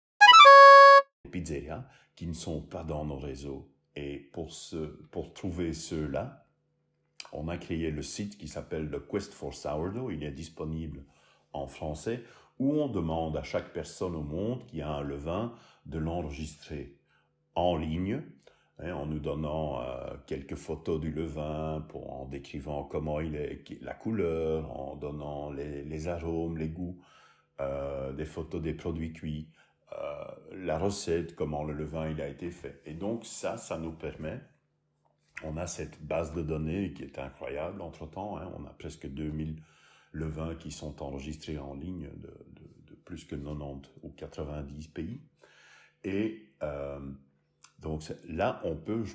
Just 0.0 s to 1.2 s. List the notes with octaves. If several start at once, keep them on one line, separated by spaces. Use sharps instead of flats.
G#5
B5
E6
D6
C#5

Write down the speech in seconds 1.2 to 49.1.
pizzerias qui ne sont pas dans nos réseaux et pour, trouver ceux-là, on a créé le site qui s'appelle le Quest for Sourdough. Il est disponible en français où on demande à chaque personne au monde qui a un levain de l'enregistrer en ligne, hein, en nous donnant euh, quelques photos du levain, pour, en décrivant comment il est, la couleur, en donnant les, les arômes, les goûts, euh, des photos des produits cuits, euh, la recette, comment le levain il a été fait. Et donc ça, ça nous permet, on a cette base de données qui est incroyable entre-temps, hein, on a presque 2000 levains qui sont enregistrés en ligne de, de, de plus que 90 ou 90 pays. Et euh, donc là, on peut,